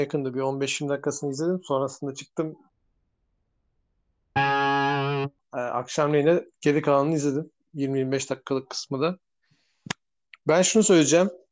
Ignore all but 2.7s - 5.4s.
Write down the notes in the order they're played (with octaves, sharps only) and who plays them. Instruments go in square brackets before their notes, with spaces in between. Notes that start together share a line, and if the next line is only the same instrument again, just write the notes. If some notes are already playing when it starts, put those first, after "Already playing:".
[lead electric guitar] C#3 [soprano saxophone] G#5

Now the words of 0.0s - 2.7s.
yakındı. Bir 15-20 dakikasını izledim. Sonrasında çıktım.